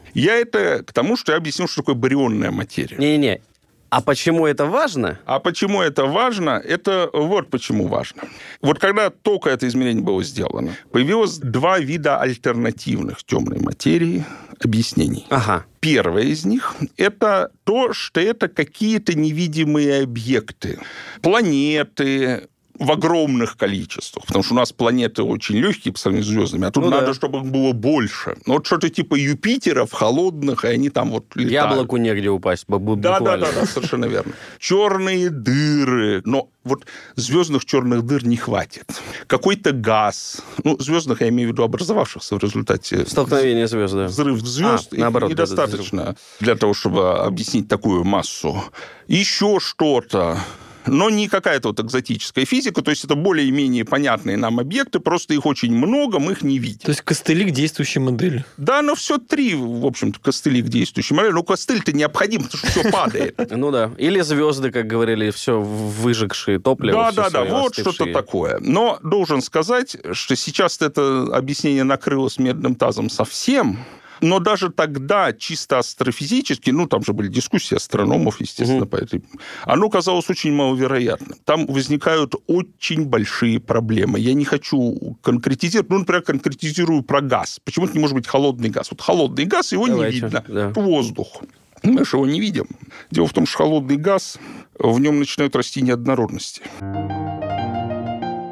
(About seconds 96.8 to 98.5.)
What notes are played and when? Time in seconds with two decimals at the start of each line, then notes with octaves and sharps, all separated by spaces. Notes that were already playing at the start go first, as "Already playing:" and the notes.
Already playing: G2
96.94 D#3 F5
97.10 G5
97.15 D#3
97.27 F5
97.37 G2 D#5
97.50 F5
97.58 A#2 G5
97.74 F5
97.79 A#2
97.90 D#5
98.01 A#2
98.06 F5
98.22 F3 G5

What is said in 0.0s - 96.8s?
Я это к тому, что я объяснил, что такое барионная материя. Не-не-не. А почему это важно? А почему это важно? Это вот почему важно. Вот когда только это измерение было сделано, появилось два вида альтернативных темной материи объяснений. Ага. Первое из них– это то, что это какие-то невидимые объекты. Планеты, в огромных количествах, потому что у нас планеты очень легкие по сравнению с звездами, а тут Ну да. надо, чтобы их было больше. Ну, вот что-то типа Юпитеров, холодных, и они там вот летают. Яблоку негде упасть, бу- бу- Да, да, буквально. да, да, совершенно верно. Черные дыры. Но вот звездных черных дыр не хватит. Какой-то газ. Ну, звездных я имею в виду образовавшихся в результате Столкновение звезд, да. взрыв звезд, А, наоборот, да, да, да, недостаточно для того, чтобы объяснить такую массу. Еще что-то. Но не какая-то вот экзотическая физика, то есть это более-менее понятные нам объекты, просто их очень много, мы их не видим. То есть костыли к действующей модели. Да, но все три, в общем-то, костыли к действующей модели. Ну, костыль-то необходим, потому что все падает. Ну да. Или звезды, как говорили, все выжигшие топливо. Да, да, да, вот что-то такое. Но должен сказать, что сейчас это объяснение накрылось медным тазом совсем. Но даже тогда, чисто астрофизически, ну, там же были дискуссии астрономов, естественно, по этой... Оно казалось очень маловероятным. Там возникают очень большие проблемы. Я не хочу конкретизировать. Ну, например, конкретизирую про газ. Почему это не может быть холодный газ? Вот холодный газ, его Давайте, не видно. да. Воздух. Мы же его не видим. Дело в том, что холодный газ, в нем начинают расти неоднородности.